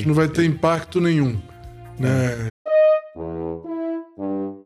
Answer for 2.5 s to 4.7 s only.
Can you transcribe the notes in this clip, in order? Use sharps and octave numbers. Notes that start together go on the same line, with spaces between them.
D#5
E2
E4
G2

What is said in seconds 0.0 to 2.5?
que não vai ter impacto nenhum. Né?